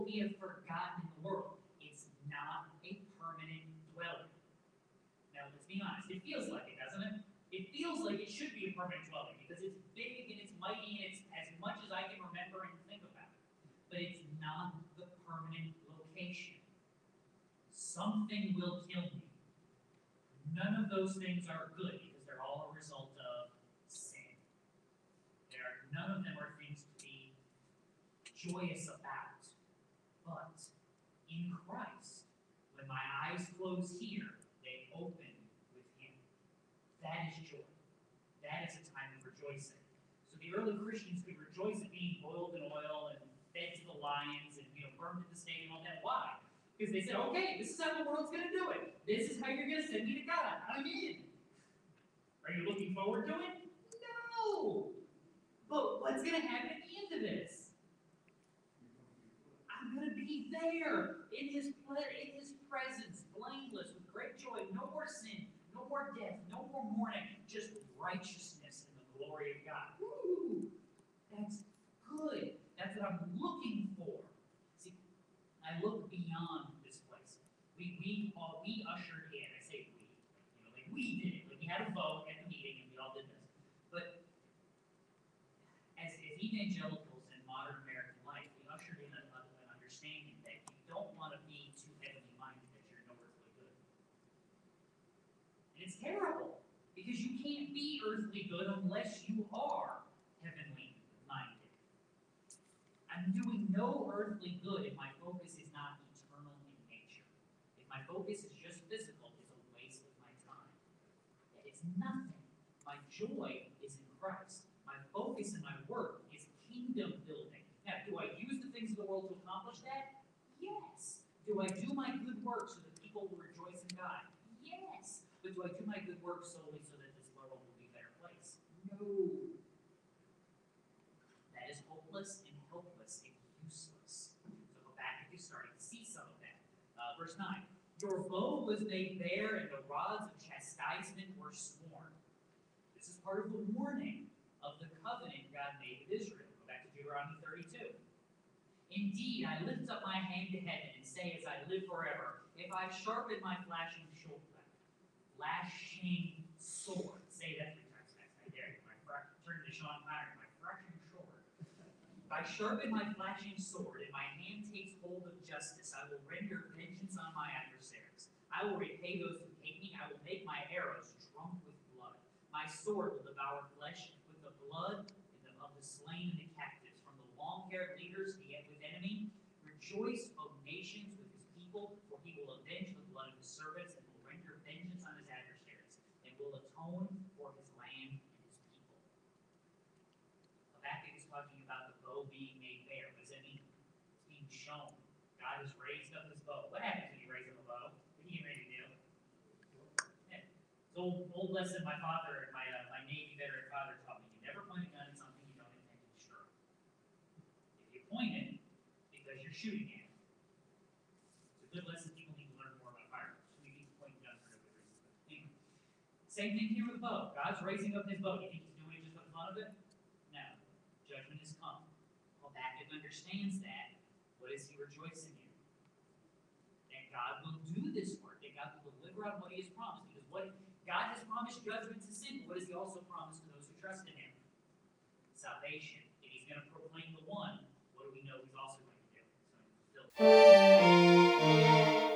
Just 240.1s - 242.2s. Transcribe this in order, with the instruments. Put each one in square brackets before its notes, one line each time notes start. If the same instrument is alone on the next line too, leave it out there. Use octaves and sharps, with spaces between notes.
[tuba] A3 [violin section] G4 D5 A5
[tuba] G3
[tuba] F3 [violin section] F4 A#4 F5
[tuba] D#3 [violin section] A3 D#4 A#4 F5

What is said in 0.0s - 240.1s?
we have forgotten in the world. it's not a permanent dwelling. Now, let's be honest, it feels like it, doesn't it? It feels like it should be a permanent dwelling because it's big and it's mighty and it's as much as I can remember and think about. But it's not the permanent location. Something will kill me. None of those things are good because they're all a result of sin. There are, none of them are things to be joyous about. But in Christ, when my eyes close here, they open with Him. That is joy. That is a time of rejoicing. So the early Christians could rejoice at being boiled in oil and fed to the lions and you know burned at the stake and all that. Why? Because they said, okay, this is how the world's gonna do it. This is how you're gonna send me to God. I'm in. Are you looking forward to it? No. But what's gonna happen at the end of this? I'm gonna be there in his in his presence, blameless, with great joy, no more sin, no more death, no more mourning, just righteousness and the glory of God. Woo! That's good. That's what I'm looking for. See, I look beyond this place. We we all we ushered in, I say we, you know, like we did it, like we had a vote at the meeting and we all did this. But as, as evangelicals in modern American life, we ushered in a, an understanding that you don't want to be too heavenly minded that you're no earthly good. And it's terrible because you can't be earthly good unless you are heavenly. I'm doing no earthly good if my focus is not eternal in nature. If my focus is just physical, it's a waste of my time. It's nothing. My joy is in Christ. My focus and my work is kingdom building. Now, do I use the things of the world to accomplish that? Yes. Do I do my good work so that people will rejoice in God? Yes. But do I do my good work solely so that this world will be a better place? No. That is hopeless and helpless and useless. So go back if you're starting to see some of that. Uh, verse 9. Your bow was made bare, and the rods of chastisement were sworn. This is part of the warning of the covenant God made with Israel. Go back to Deuteronomy 32. Indeed, I lift up my hand to heaven and say, as I live forever, if I sharpen my flashing shoulder, lashing sword, say that three times fast, I dare you. My turn to Sean Connery, my flashing I sharpen my flashing sword and my hand takes hold of justice, I will render vengeance on my adversaries. I will repay those who hate me. I will make my arrows drunk with blood. My sword will devour flesh with the blood of the slain and the captives. From the long-haired leaders the with enemy, rejoice, O nations, with his people, for he will avenge the blood of his servants and will render vengeance on his adversaries, and will atone for his land. Habakkuk is talking about the bow being made bare. What does that mean? It's being shown. God has raised up his bow. What happens when you raise up a bow? What are you ready to do? It's old, old lesson my father, and my, uh, my Navy veteran father taught me. You never point a gun at something you don't intend to destroy. If you point it, because you're shooting at it. It's a good lesson people need to learn more about firearms. We need to point guns for no good reason. Anyway. Same thing here with the bow. God's raising up his bow. You think he's doing it just for the fun of it? Judgment has come. Habakkuk understands that. What is he rejoicing in? That God will do this work, that God will deliver on what he has promised. Because what God has promised judgment to sin, what has he also promised to those who trust in him? Salvation. If he's going to proclaim the one, what do we know he's also going to do? He's going to